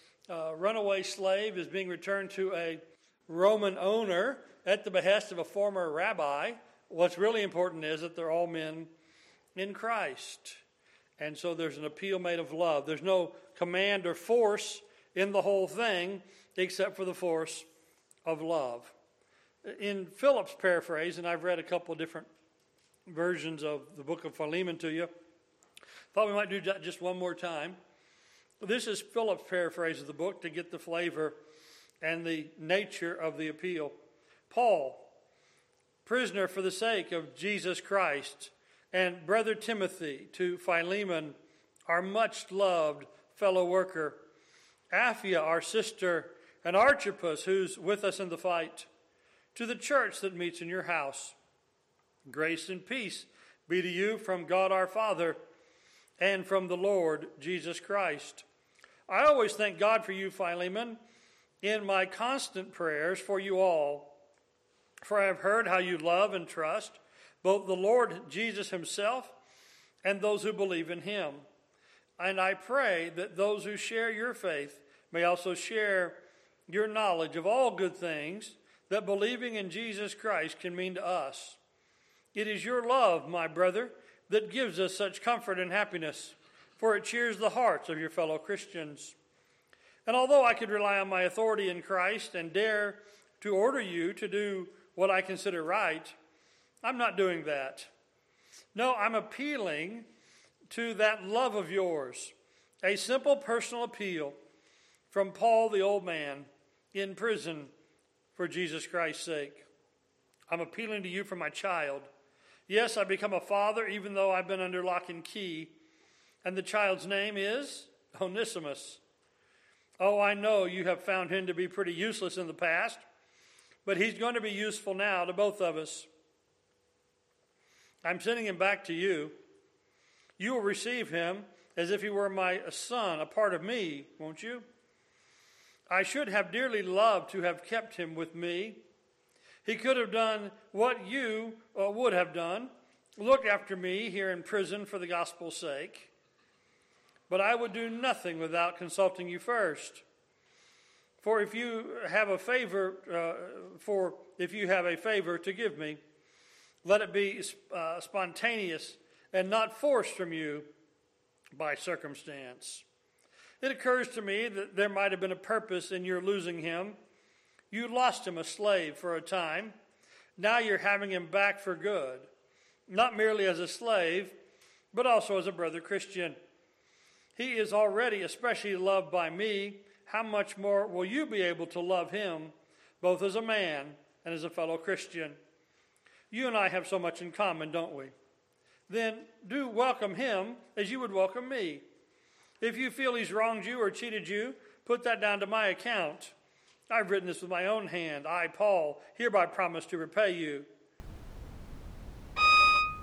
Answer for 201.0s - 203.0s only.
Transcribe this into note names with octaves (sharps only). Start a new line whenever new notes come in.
D#6